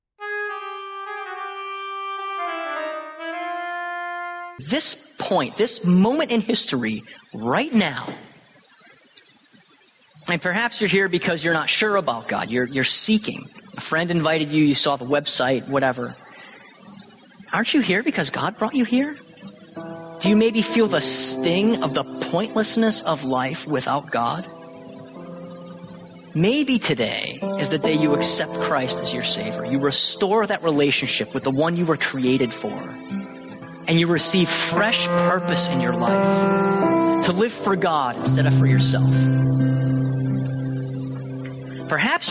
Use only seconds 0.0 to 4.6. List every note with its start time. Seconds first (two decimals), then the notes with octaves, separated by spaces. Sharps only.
0.21 G#4
0.49 G4
1.06 G#4
1.16 G4
1.26 F#4
1.35 G4
2.19 G4
2.38 F4
2.47 E4
2.65 D4
2.75 D#4
3.18 E4
3.32 F4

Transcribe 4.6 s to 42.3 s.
this point, this moment in history, right now? And perhaps you're here because you're not sure about God. You're, you're seeking. A friend invited you, you saw the website, whatever. Aren't you here because God brought you here? Do you maybe feel the sting of the pointlessness of life without God? Maybe today is the day you accept Christ as your Savior. You restore that relationship with the one you were created for. And you receive fresh purpose in your life to live for God instead of for yourself. Perhaps